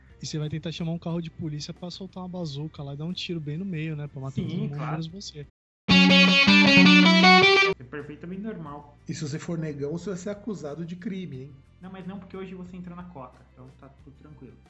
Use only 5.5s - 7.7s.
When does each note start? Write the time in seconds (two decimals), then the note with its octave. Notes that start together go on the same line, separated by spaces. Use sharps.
5.90 F#3 C#4
6.10 C#4
6.28 C#4
6.47 G3 D4
6.67 C#4
6.77 F#3
6.85 D4
7.05 E4
7.23 F#4
7.43 G4
7.56 G4